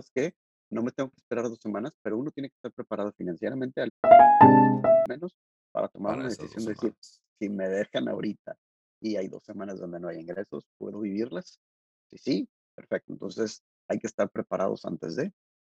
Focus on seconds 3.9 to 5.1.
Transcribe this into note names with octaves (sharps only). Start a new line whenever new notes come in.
E5
F5
G#5
C3 G#3 D4 A5
E5